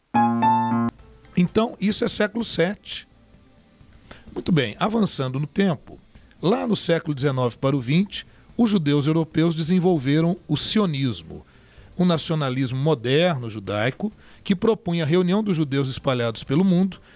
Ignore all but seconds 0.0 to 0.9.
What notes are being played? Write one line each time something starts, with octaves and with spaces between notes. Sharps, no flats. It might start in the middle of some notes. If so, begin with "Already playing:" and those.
A#2 G#5
A#2 A5
A#2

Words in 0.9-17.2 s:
Então, isso é século VII. Muito bem, avançando no tempo, lá no século XIX para o XX, os judeus europeus desenvolveram o sionismo, um nacionalismo moderno judaico que propunha a reunião dos judeus espalhados pelo mundo